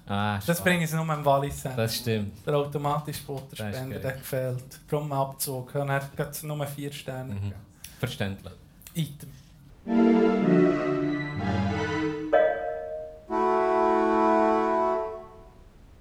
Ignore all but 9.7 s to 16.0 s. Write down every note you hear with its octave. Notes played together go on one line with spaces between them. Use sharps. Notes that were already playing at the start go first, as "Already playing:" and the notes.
G3 A#3 E4 A4 F5
D3 F3 F#4 D#5 E5
D3 B6
F#2 A2 G3 F5 G5 G#5
D#3 D#4 A4 B5 F#6 B6
A#4 C#5 D#5 F5
A3 E4 F#4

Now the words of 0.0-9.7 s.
Ah, Das bringen sie nur im Wallis. Das stimmt. Der automatische Butterspender, der gefällt. Darum Abzug. Und er hat nur vier Sterne. Mhm. Verständlich. Item.